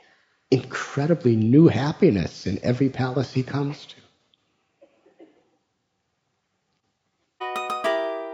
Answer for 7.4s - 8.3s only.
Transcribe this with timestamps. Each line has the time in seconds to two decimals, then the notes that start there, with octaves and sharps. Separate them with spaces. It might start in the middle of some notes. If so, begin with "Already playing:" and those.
Already playing: F#4 B4 D#5
7.56 D#6
7.70 D#6
7.84 E4 G4 A#4 D6